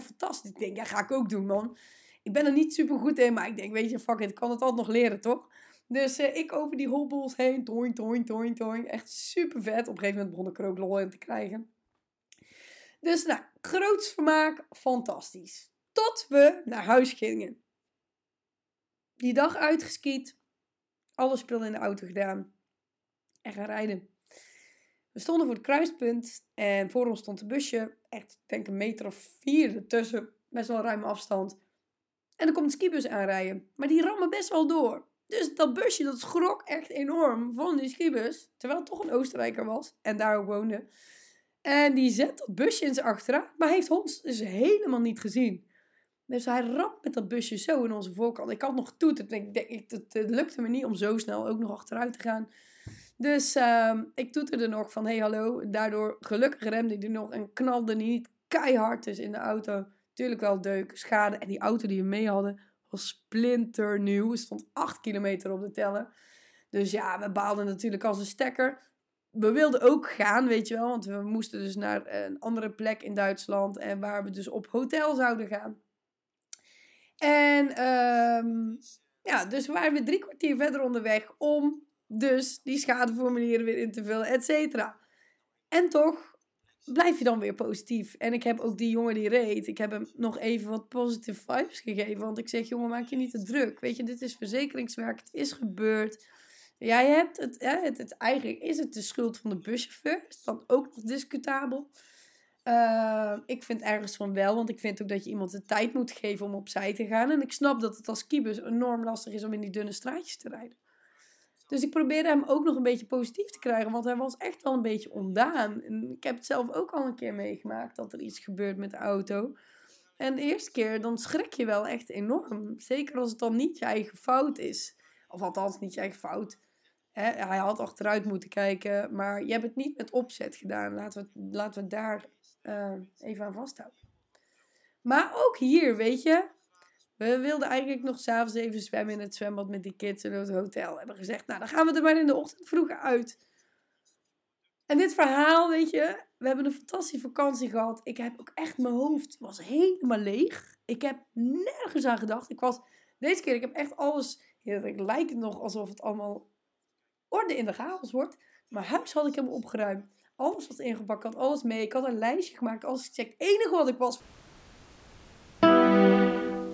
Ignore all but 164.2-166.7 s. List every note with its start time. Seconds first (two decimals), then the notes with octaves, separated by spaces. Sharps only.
165.63 G3 B3 E4 G4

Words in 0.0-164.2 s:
Fantastisch. Ik denk, ja, ga ik ook doen, man. Ik ben er niet super goed in, maar ik denk, weet je, fuck it, ik kan het altijd nog leren, toch? Dus uh, ik over die hobbels heen, toin, toin, toin, toin. Echt super vet. Op een gegeven moment begon ik ook lol in te krijgen. Dus nou, groots vermaak, fantastisch. Tot we naar huis gingen. Die dag uitgeskiet, alle spullen in de auto gedaan en gaan rijden. We stonden voor het kruispunt en voor ons stond een busje, echt denk een meter of vier ertussen, best wel ruime afstand. En dan komt een skibus aanrijden, maar die rammen best wel door. Dus dat busje dat schrok echt enorm van die skibus, terwijl het toch een Oostenrijker was en daar ook woonde. En die zet dat busje in zijn achteruit, maar heeft ons dus helemaal niet gezien. Dus hij ramt met dat busje zo in onze voorkant. Ik had nog toeterd. Ik denk, het, het, lukte me niet om zo snel ook nog achteruit te gaan. Dus uh, ik toeterde nog van, hey hallo. Daardoor gelukkig remde hij nog en knalde niet keihard. Dus in de auto natuurlijk wel deuk, schade. En die auto die we mee hadden was splinternieuw. Er stond 8 kilometer op de teller. Dus ja, we baalden natuurlijk als een stekker. We wilden ook gaan, weet je wel. Want we moesten dus naar een andere plek in Duitsland. En waar we dus op hotel zouden gaan. En um, ja, dus waren we drie kwartier verder onderweg om dus die schadeformulieren weer in te vullen, et cetera. En toch blijf je dan weer positief. En ik heb ook die jongen die reed, ik heb hem nog even wat positive vibes gegeven. Want ik zeg, jongen, maak je niet te druk. Weet je, dit is verzekeringswerk, het is gebeurd. Jij hebt het, het, eigenlijk is het de schuld van de buschauffeur. Is dan ook nog discutabel. Uh, ik vind ergens van wel, want ik vind ook dat je iemand de tijd moet geven om opzij te gaan. En ik snap dat het als kiebus enorm lastig is om in die dunne straatjes te rijden. Dus ik probeerde hem ook nog een beetje positief te krijgen, want hij was echt wel een beetje ondaan. En ik heb het zelf ook al een keer meegemaakt dat er iets gebeurt met de auto. En de eerste keer, dan schrik je wel echt enorm. Zeker als het dan niet je eigen fout is. Of althans, niet je eigen fout. Hij had achteruit moeten kijken, maar je hebt het niet met opzet gedaan. Laten we, laten we daar uh, even aan vasthouden. Maar ook hier, weet je, we wilden eigenlijk nog s'avonds even zwemmen in het zwembad met die kids in het hotel. We hebben gezegd, nou dan gaan we er maar in de ochtend vroeg uit. En dit verhaal, weet je, we hebben een fantastische vakantie gehad. Ik heb ook echt, mijn hoofd was helemaal leeg. Ik heb nergens aan gedacht. Ik was, deze keer, ik heb echt alles, het lijkt nog alsof het allemaal orde in de chaos wordt. Maar huis had ik helemaal opgeruimd. Alles was ingepakt, ik had alles mee. Ik had een lijstje gemaakt, alles gecheckt. Het enige wat ik was